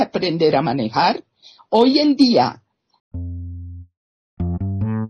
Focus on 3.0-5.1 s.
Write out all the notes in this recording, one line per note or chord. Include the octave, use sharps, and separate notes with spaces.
F2
F2
G2
A2